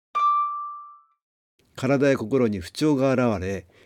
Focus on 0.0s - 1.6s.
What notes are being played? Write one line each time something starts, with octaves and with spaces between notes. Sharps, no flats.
D6 E6